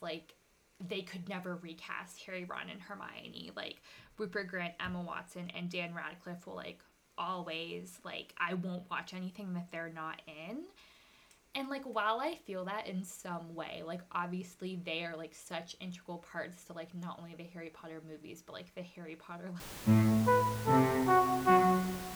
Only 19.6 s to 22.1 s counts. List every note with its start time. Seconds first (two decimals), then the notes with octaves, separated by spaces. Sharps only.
19.86 A2
20.27 B4
20.66 C3 A4
21.07 F#4
21.47 F#3 F#4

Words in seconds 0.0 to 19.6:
Like, they could never recast Harry, Ron, and Hermione. Like, Rupert Grint, Emma Watson, and Dan Radcliffe will, like, always, like, I won't watch anything that they're not in. And, like, while I feel that in some way, like, obviously they are, like, such integral parts to, like, not only the Harry Potter movies, but, like, the Harry Potter,